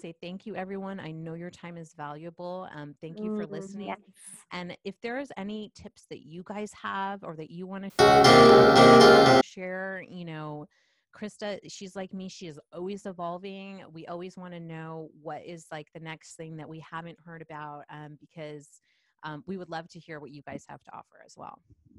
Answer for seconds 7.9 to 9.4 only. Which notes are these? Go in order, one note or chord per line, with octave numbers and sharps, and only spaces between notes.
C#2 F#4
C3 D#3 A#3 F4
C#2
C3 D#3 A#3
C#2 F4
C3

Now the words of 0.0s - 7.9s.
say thank you, everyone. I know your time is valuable. Um, thank you for mm, listening. Yes. And if there is any tips that you guys have or that you want to